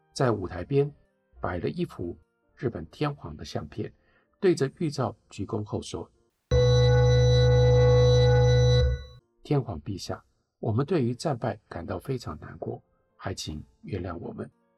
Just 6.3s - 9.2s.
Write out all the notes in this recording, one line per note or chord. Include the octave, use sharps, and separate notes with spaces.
C#2 B2 B4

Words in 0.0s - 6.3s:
在舞台边摆了一幅日本天皇的相片，对着玉照鞠躬后说